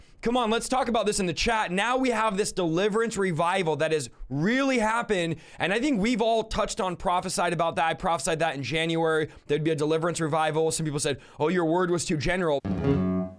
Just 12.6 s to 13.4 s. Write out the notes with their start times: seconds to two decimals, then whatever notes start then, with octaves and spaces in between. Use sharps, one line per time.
12.65 G2
12.71 F#2
12.78 E2
12.84 C#3
12.91 F#2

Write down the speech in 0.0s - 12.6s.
Come on, let's talk about this in the chat. Now we have this deliverance revival that has really happened. And I think we've all touched on, prophesied about that. I prophesied that in January. There'd be a deliverance revival. Some people said, oh, your word was too general.